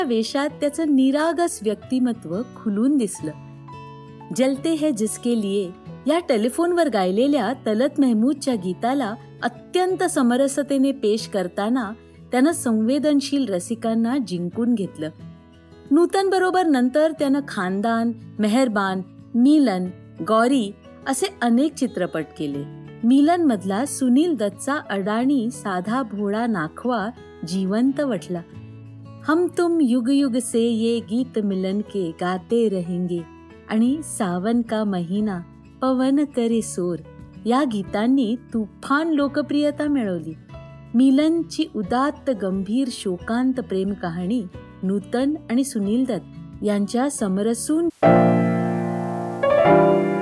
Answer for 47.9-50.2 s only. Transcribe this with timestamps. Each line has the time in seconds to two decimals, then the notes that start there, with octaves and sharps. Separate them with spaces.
48.02 A#2 F3 A#3 D4 E5 G5
49.43 C#5
49.50 D5
49.58 E5
49.65 E3 G3 D4 F4 D5 F5